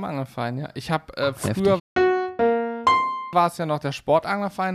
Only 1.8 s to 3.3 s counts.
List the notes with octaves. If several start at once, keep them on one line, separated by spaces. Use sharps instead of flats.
F#4
A#3
C6